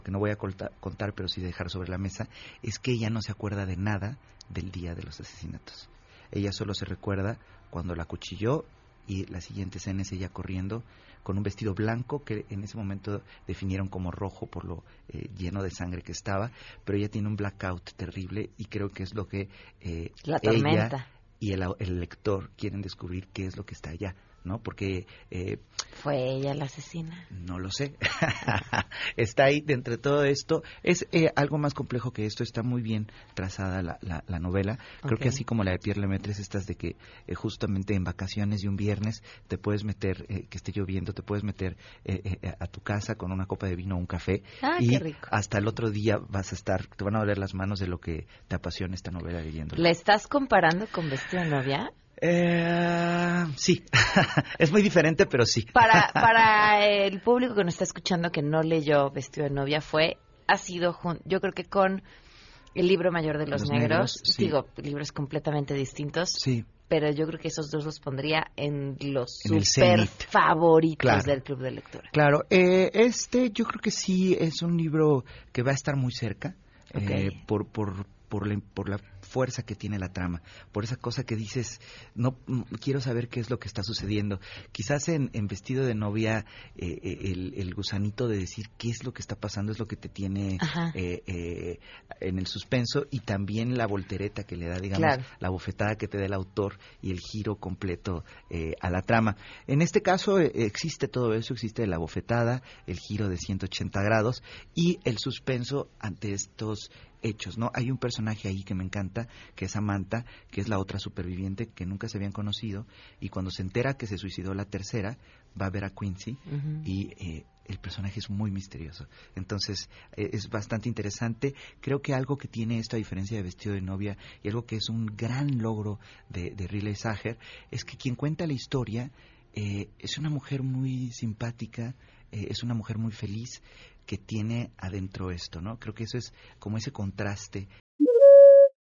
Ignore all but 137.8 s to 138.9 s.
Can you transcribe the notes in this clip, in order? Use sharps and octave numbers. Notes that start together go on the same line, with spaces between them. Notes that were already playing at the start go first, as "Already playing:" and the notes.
D4
B4
A#4
C#5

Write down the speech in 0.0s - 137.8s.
que no voy a contar, pero sí dejar sobre la mesa es que ella no se acuerda de nada del día de los asesinatos. Ella solo se recuerda cuando la cuchilló y la siguiente escena es ella corriendo con un vestido blanco que en ese momento definieron como rojo por lo eh, lleno de sangre que estaba, pero ella tiene un blackout terrible y creo que es lo que eh, La ella tormenta. y el, el lector quieren descubrir qué es lo que está allá, ¿no? Porque eh, Fue ella la asesina. no lo sé. está ahí de entre todo esto. Es eh, algo más complejo que esto. Está muy bien trazada la, la, la novela. Creo que así como la de Pierre Lemaitre es estas de que eh, justamente en vacaciones de un viernes te puedes meter, eh, que esté lloviendo, te puedes meter eh, a tu casa con una copa de vino o un café. Ah, y qué rico. hasta el otro día vas a estar, te van a doler las manos de lo que te apasiona esta novela leyendo. ¿Le estás comparando con vestido de novia? Eh, sí, es muy diferente, pero sí. Para, para el público que nos está escuchando que no leyó Vestido de novia fue, ha sido, jun- yo creo que con el libro mayor de los, Los negros, negros, sí. digo, libros completamente distintos, Sí. pero yo creo que esos dos los pondría en los En super favoritos Claro. del club de lectura. Claro, eh, este yo creo que sí es un libro que va a estar muy cerca eh, por, por, por, la, por la fuerza que tiene la trama, por esa cosa que dices, no mm, quiero saber qué es lo que está sucediendo. Quizás en, en vestido de novia eh, eh, el, el gusanito de decir qué es lo que está pasando es lo que te tiene eh, eh, en el suspenso y también la voltereta que le da, digamos, Claro. la bofetada que te da el autor y el giro completo a la trama. En este caso existe todo eso, existe la bofetada, el giro de 180 grados y el suspenso ante estos hechos, ¿no? Hay un personaje ahí que me encanta, que es Samantha, que es la otra superviviente que nunca se habían conocido, y cuando se entera que se suicidó la tercera, va a ver a Quincy y eh, el personaje es muy misterioso. Entonces, eh, es bastante interesante. Creo que algo que tiene esto, a diferencia de Vestido de Novia, y algo que es un gran logro de, de Riley Sager, es que quien cuenta la historia eh, es una mujer muy simpática, eh, es una mujer muy feliz que tiene adentro esto, ¿no? Creo que eso es como ese contraste